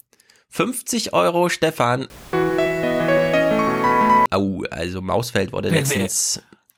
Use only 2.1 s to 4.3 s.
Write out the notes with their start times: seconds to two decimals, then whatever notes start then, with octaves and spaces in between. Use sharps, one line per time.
2.33 E3 F#4
2.50 E3
2.58 E5
2.66 E3
2.83 B3 D#5
3.00 E3
3.08 C#5
3.17 E3
3.34 C#4 D#5
3.51 A3
3.59 C#6
3.67 B2
3.84 B2 B5
4.01 A3
4.10 B5